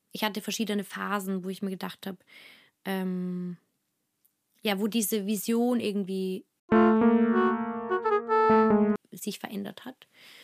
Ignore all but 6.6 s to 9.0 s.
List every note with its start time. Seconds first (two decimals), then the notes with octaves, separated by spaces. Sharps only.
6.72 A3 F4
7.01 A#3
7.32 F#4
7.90 F#4
8.05 A4
8.11 G#4
8.30 A4
8.50 A3
8.70 G#3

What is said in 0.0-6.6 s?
ich hatte verschiedene Phasen, wo ich mir gedacht habe, ähm, ja, wo diese Vision irgendwie